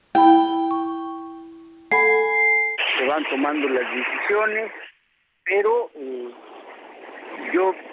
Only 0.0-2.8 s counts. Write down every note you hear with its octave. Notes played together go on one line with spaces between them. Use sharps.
E4 G5 B5
C#6
A4 F#5 G#5 B5 C7